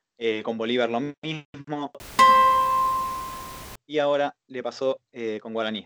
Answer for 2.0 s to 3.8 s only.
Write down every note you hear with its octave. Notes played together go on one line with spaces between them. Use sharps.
C5 B5